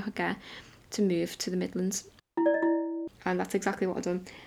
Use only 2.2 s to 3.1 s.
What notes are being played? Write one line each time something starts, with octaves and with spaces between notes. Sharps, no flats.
E4
D5
D#5
E4